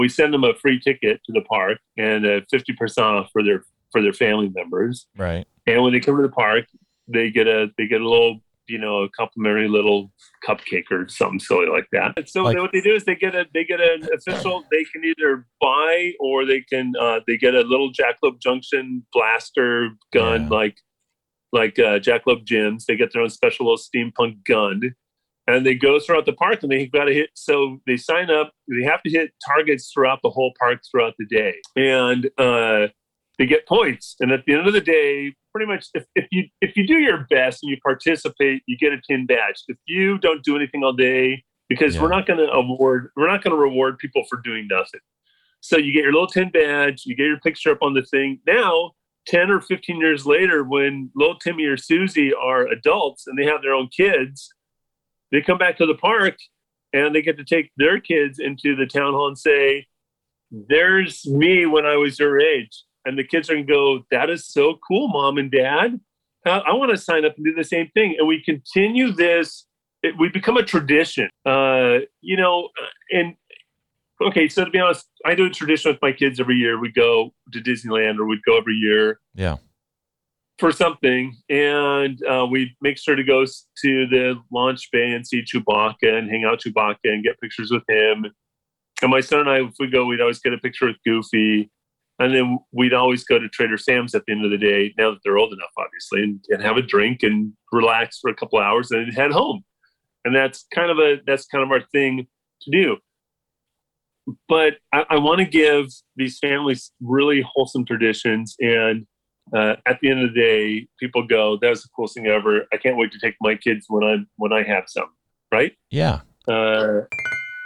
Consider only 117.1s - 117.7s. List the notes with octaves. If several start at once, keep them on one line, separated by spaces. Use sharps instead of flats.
D7
C7
F#6
C7